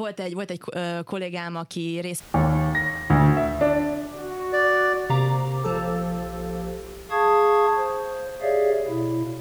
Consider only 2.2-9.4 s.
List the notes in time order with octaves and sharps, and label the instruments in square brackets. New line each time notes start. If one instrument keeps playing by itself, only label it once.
[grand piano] D#2
A#6
D2
E5
D4
[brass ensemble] F#4
[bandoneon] D5
[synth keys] C3 A#3 A#5 D6
A#1 F3 G4 A4
[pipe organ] G#4 F5 A5 C#6 D#6 G#6
C5
G4 G#4 C#5 D5 E5 F5
B2 E4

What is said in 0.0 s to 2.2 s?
volt egy, volt egy uh, kollégám, aki részt